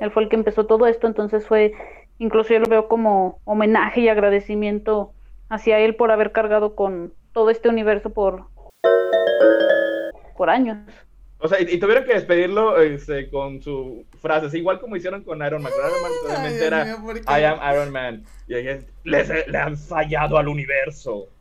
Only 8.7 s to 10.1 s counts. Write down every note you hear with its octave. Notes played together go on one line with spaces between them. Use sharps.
F#4 A#4 C#5 E5
E5
D5
E4 A4 C5 C#5
D5
D5
D#5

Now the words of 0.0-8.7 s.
Él fue el que empezó todo esto, entonces fue, incluso yo lo veo como homenaje y agradecimiento hacia él por haber cargado con todo este universo por,